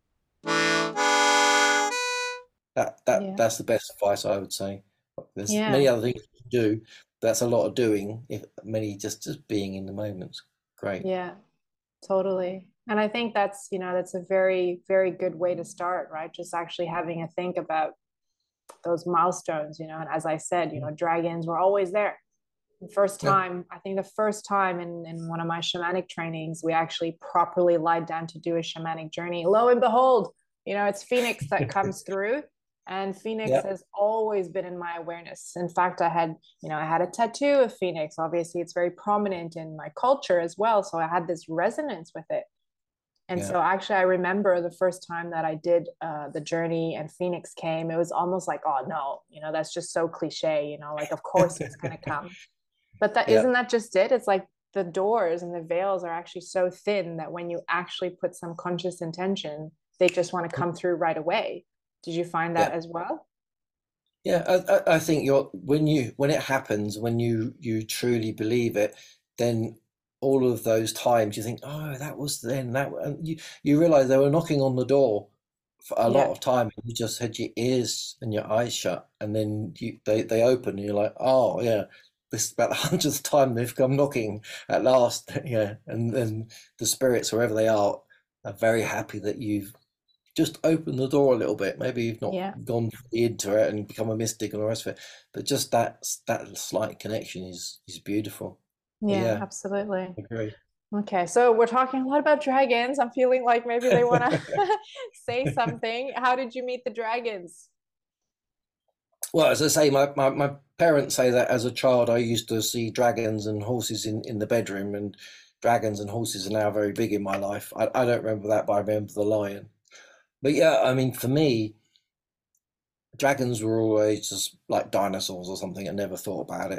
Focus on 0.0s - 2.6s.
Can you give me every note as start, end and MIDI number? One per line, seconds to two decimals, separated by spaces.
0.46 0.88 52
0.46 0.88 57
0.46 0.88 62
0.96 1.88 59
0.96 1.88 62
0.96 1.88 68
1.91 2.39 71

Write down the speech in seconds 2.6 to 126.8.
That that yeah. that's the best advice i would say. There's yeah. many other things you can do. That's a lot of doing if many just just being in the moment great. Yeah totally. And i think that's you know that's a very very good way to start right? Just actually having a think about those milestones you know? And as i said you know mm-hmm. dragons were always there. the first time yeah. i think the first time in, in one of my shamanic trainings we actually properly lied down to do a shamanic journey lo and behold you know it's phoenix that comes through and phoenix yeah. has always been in my awareness in fact i had you know i had a tattoo of phoenix obviously it's very prominent in my culture as well so i had this resonance with it and yeah. so actually i remember the first time that i did uh, the journey and phoenix came it was almost like oh no you know that's just so cliche you know like of course it's going to come but that yeah. not that just it it's like the doors and the veils are actually so thin that when you actually put some conscious intention they just want to come through right away did you find that yeah. as well yeah I, I think you're when you when it happens when you you truly believe it then all of those times you think, oh, that was then that, and you you realize they were knocking on the door for a yeah. lot of time, and you just had your ears and your eyes shut, and then you they they open, and you're like, oh yeah, this is about the hundredth time they've come knocking at last, yeah, and then the spirits wherever they are are very happy that you've just opened the door a little bit. Maybe you've not yeah. gone into it and become a mystic and the rest of it, but just that that slight connection is is beautiful. Yeah, yeah, absolutely. Agree. Okay, so we're talking a lot about dragons. I'm feeling like maybe they want to say something. How did you meet the dragons? Well, as I say, my, my, my, parents say that as a child I used to see dragons and horses in, in the bedroom, and dragons and horses are now very big in my life. I, I don't remember that, but I remember the lion. But yeah, I mean, for me, dragons were always just like dinosaurs or something. I never thought about it.